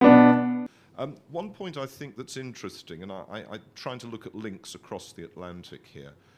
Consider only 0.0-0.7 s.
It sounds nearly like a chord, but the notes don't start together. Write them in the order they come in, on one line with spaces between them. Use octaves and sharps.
B3 D4 B2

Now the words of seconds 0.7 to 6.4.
Um, one point I think that's interesting, and I, I'm trying to look at links across the Atlantic here.